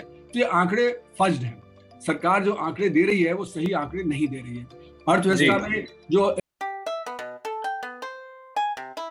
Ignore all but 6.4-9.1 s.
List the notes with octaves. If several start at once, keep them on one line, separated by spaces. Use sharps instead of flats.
G4
E5
B3
B2
A4
G5
B3
C5
G#5
C3
E4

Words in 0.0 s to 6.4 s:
तो ये आंकड़े फ़र्स्ट है। सरकार जो आंकड़े दे रही है वो सही आंकड़े नहीं दे रही है। अर्थव्यवस्था में जो